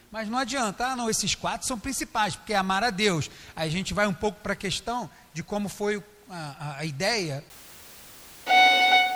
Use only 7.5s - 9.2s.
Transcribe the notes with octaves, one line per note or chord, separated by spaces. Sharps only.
F#5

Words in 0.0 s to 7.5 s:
Mas não adianta, ah, não, esses quatro são principais, porque é amar a Deus. Aí a gente vai um pouco para a questão de como foi a, a, ideia